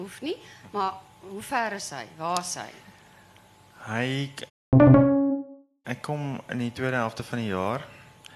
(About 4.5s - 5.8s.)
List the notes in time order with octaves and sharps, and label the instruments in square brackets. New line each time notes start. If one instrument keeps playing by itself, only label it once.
[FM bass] C3
D4
C3
C#4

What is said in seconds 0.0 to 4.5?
hoef nie, maar hoe ver is hy? Waar is hy? Hy